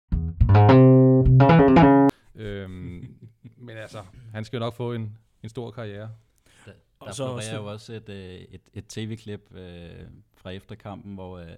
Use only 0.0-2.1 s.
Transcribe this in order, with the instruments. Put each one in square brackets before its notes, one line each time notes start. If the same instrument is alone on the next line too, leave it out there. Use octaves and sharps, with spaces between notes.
[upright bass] E2
A#2
G2
G#2
C3
C3
C#3
E3
C#3
C3
E3
C#3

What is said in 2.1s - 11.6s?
Øhm, men altså, han skal jo nok få en, en stor karriere. Der, der så også, jo også et, øh, et, et tv-klip øh, fra efterkampen, hvor øh,